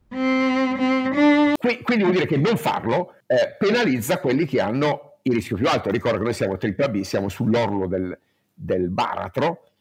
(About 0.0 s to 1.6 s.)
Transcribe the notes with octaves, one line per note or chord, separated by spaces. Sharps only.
C4
C4
D4